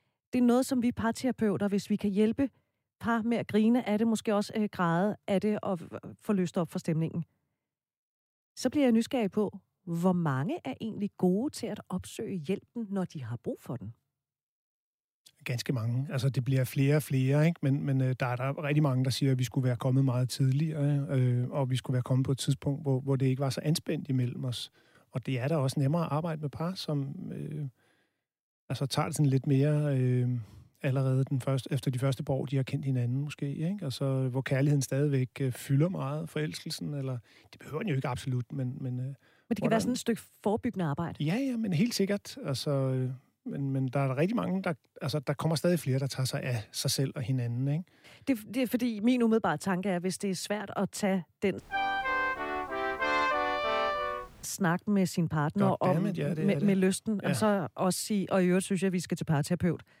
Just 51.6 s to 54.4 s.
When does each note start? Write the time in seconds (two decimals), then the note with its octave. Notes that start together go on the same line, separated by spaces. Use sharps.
51.71 B3 D4 G4 G5
52.03 B3 D4 G4 C5
52.35 A3 D4 F#4
52.68 C4 E4 G4
52.98 A3 D4 F#4 C5
53.31 B3 D4 F#4 D5
53.62 A3 C4 G4
53.94 B3 F#4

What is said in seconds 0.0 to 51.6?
det er noget, som vi parterapeuter, hvis vi kan hjælpe par med at grine af det, måske også øh, græde af det og få lyst op for stemningen. Så bliver jeg nysgerrig på, hvor mange er egentlig gode til at opsøge hjælpen, når de har brug for den? Ganske mange. Altså, det bliver flere og flere, ikke? men, men øh, der er der rigtig mange, der siger, at vi skulle være kommet meget tidligere, øh, og vi skulle være kommet på et tidspunkt, hvor, hvor det ikke var så anspændt imellem os. Og det er da også nemmere at arbejde med par, som øh, altså, tager det sådan lidt mere... Øh, allerede den første, efter de første år, de har kendt hinanden måske, ikke? Altså, hvor kærligheden stadigvæk øh, fylder meget, forelskelsen, eller det behøver den jo ikke absolut, men... Men, øh, men det kan være sådan et stykke forebyggende arbejde. Ja, ja, men helt sikkert. Altså, øh, men, men der er rigtig mange, der, altså, der kommer stadig flere, der tager sig af sig selv og hinanden. Ikke? Det, det er fordi, min umiddelbare tanke er, hvis det er svært at tage den